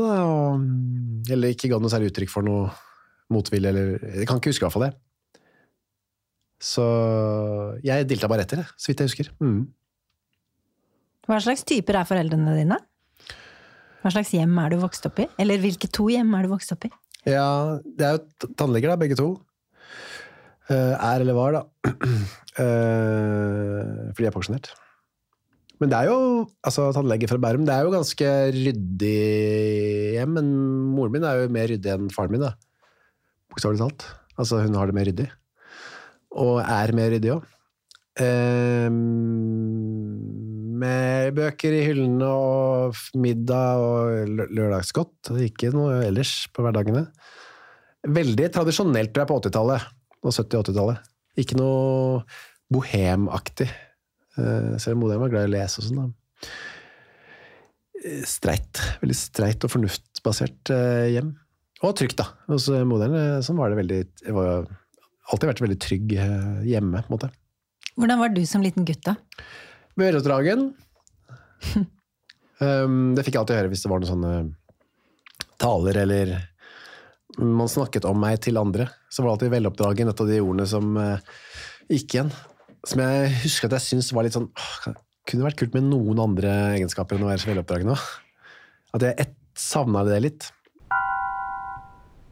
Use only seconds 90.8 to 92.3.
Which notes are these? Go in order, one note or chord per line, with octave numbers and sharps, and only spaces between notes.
G5 B5 C6 F6 F#6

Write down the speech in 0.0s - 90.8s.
da, og, Eller ikke ga noe særlig uttrykk for noe motvilje, eller Jeg kan ikke huske i hvert fall det. Så jeg dilta bare etter, det, så vidt jeg husker. Mm. Hva slags typer er foreldrene dine? Hva slags hjem er du vokst opp i? Eller hvilke to hjem er du vokst opp i? Ja, det er jo tannleger, da, begge to. Eh, er eller var, da. Eh, fordi jeg er pensjonert. Men det er jo altså tannlege fra Bærum, det er jo ganske ryddig hjem. Men moren min er jo mer ryddig enn faren min, da. Bokstavelig talt. Altså, hun har det mer ryddig. Og er mer ryddig òg. med bøker i hyllene og middag og lø- lørdagsgodt. Ikke noe ellers på hverdagene. Veldig tradisjonelt tror jeg, på 80-tallet og 70- og 80-tallet. Ikke noe bohemaktig. Eh, Selv om moderen var glad i å lese og sånn. da. Eh, Streit. Veldig streit og fornuftsbasert eh, hjem. Og trygt, da. Hos eh, eh, sånn var det veldig var alltid vært veldig trygg hjemme, på en måte. Hvordan var du som liten gutt, da? Møreoppdragen. um, det fikk jeg alltid høre hvis det var noen sånne taler eller man snakket om meg til andre. Så var det alltid veloppdragen, et av de ordene som eh, gikk igjen. Som jeg husker at jeg syntes var litt sånn åh, Kunne vært kult med noen andre egenskaper enn å være så veloppdragen òg. At jeg savna det litt.